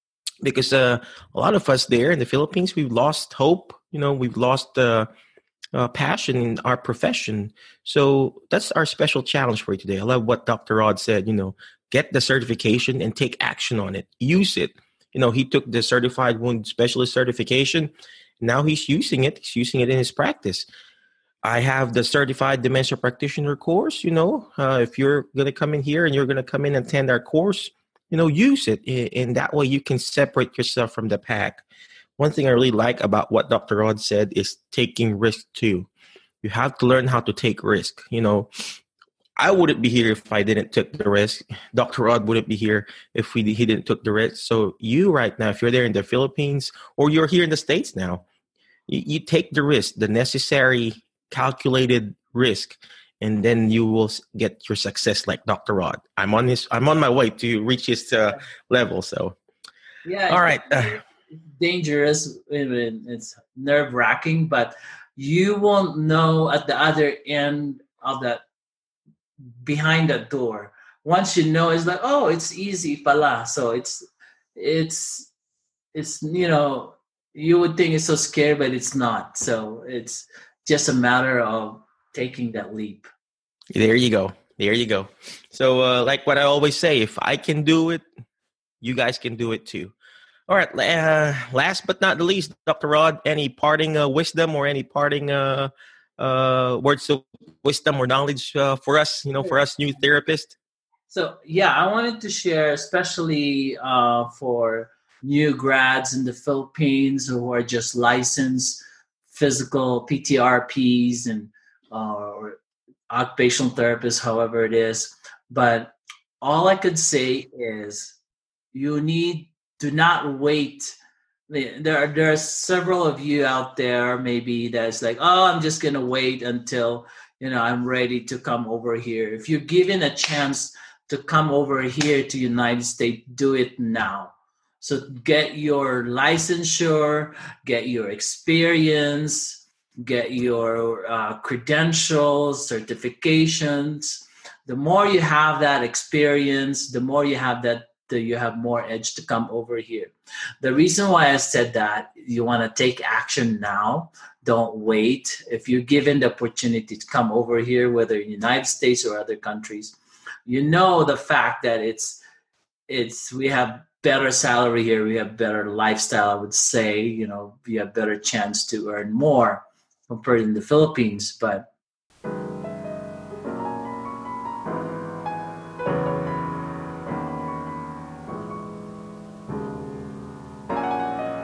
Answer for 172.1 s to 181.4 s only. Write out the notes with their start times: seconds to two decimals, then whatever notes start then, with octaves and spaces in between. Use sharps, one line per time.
172.24 F#1 F#2 D#3 G#3 B4
172.64 E5
172.84 D#5
173.30 G#4
173.45 B1 A#2 A#3 C#4 A#4
173.60 A#5
173.65 G#5
173.85 B5
174.05 C#6
174.25 B5
174.45 A#5
174.66 G#1 G#2 E3 G#3 B3
175.26 G#5
175.79 B4
175.86 F#1 E2 C#3 E3 B3 C#5
176.06 C#5
176.27 B5
177.06 E2 D#3 A#3 C#4 B5
177.27 B5
177.40 B5
177.48 C#6
177.67 B5
178.28 A#1 G#2 E3 G#3 C#6
178.50 C#6
179.48 E1 D#2 C#3 G#3
180.69 A#1 A#2 A#3 C#4 A#5
180.77 G#5
180.83 F#5
180.91 G#5
180.99 F#5
181.19 D#5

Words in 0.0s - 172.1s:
Because uh, a lot of us there in the Philippines, we've lost hope. You know, we've lost uh, uh, passion in our profession. So that's our special challenge for you today. I love what Dr. Rod said. You know, get the certification and take action on it. Use it. You know, he took the certified wound specialist certification. Now he's using it. He's using it in his practice. I have the certified dementia practitioner course. You know, uh, if you're going to come in here and you're going to come in and attend our course, you know, use it. And that way you can separate yourself from the pack. One thing I really like about what Dr. Rod said is taking risk too. You have to learn how to take risk. You know, I wouldn't be here if I didn't take the risk. Dr. Rod wouldn't be here if we he didn't took the risk. So you right now, if you're there in the Philippines or you're here in the States now, you, you take the risk, the necessary calculated risk and then you will get your success like dr rod i'm on this i'm on my way to reach his uh, level so. Yeah all right. it's dangerous it's nerve wracking but you won't know at the other end of that behind that door. Once you know it's like oh it's easy pala. So it's it's it's you know you would think it's so scary but it's not. So it's just a matter of taking that leap. There you go. There you go. So, uh, like what I always say, if I can do it, you guys can do it too. All right. Uh, last but not the least, Dr. Rod, any parting uh, wisdom or any parting uh, uh, words of wisdom or knowledge uh, for us, you know, for us new therapists? So, yeah, I wanted to share, especially uh, for new grads in the Philippines who are just licensed physical PTRPs and uh, or occupational therapist, however it is. But all I could say is you need to not wait. There are there are several of you out there maybe that's like, oh, I'm just gonna wait until you know I'm ready to come over here. If you're given a chance to come over here to United States, do it now. So get your licensure, get your experience, get your uh, credentials, certifications. The more you have that experience, the more you have that, you have more edge to come over here. The reason why I said that, you want to take action now. Don't wait. If you're given the opportunity to come over here, whether in United States or other countries, you know the fact that it's it's we have better salary here we have better lifestyle i would say you know we have better chance to earn more compared in the philippines but